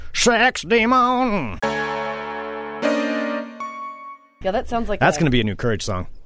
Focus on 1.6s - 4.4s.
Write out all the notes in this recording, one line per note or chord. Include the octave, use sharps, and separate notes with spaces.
D2 A3 C#5 G#5 A#5 G#6
A#3 C#4 D4 C5 D5 D#5
C#6